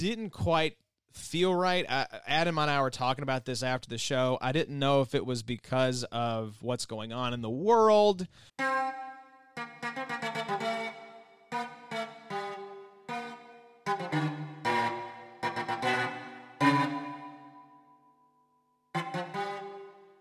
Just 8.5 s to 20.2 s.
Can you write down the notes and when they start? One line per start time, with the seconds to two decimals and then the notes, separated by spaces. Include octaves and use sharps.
8.59 C4
9.57 A#3
9.83 A#3
9.96 C4
10.09 A#3
10.22 A3
10.35 A3
10.48 G3
10.60 A3
11.52 A#3
11.91 A3
12.30 G3
13.09 A#3
13.86 G3
14.00 F3
14.12 D3
14.65 A2
15.43 A2
15.56 A2
15.68 A2
15.82 A#2
16.61 C3
18.95 E3
19.14 F3
19.34 G3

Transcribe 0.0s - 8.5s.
didn't quite feel right. I, Adam and I were talking about this after the show. I didn't know if it was because of what's going on in the world,